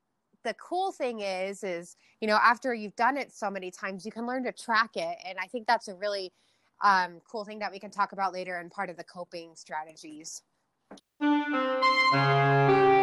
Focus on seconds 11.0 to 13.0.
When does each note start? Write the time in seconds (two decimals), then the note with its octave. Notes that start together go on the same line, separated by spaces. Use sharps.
11.21 D4
11.53 C4
11.82 C6
12.12 C#3
12.68 G4